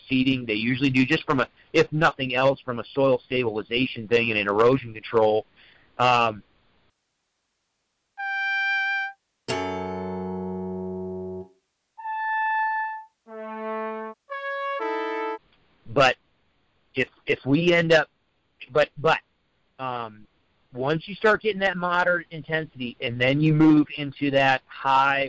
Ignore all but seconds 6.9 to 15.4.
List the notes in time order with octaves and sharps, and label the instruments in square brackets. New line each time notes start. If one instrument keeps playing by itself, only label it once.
[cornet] G5
[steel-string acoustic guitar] F#2 F#3 A4
[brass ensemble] A5
A3
[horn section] C#5
D#4 E4 A4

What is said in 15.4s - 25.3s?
but if if we end up, but but um, once you start getting that moderate intensity and then you move into that high